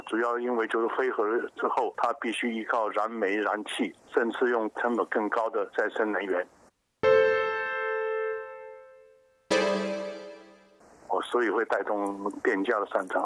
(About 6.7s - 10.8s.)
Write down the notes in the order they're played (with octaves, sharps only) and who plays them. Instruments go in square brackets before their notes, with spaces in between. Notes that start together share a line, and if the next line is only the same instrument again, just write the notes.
[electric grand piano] A4 C5
[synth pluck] G3 E4 G#4 A4 C5 D5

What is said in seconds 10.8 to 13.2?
哦，所以会带动电价的上涨。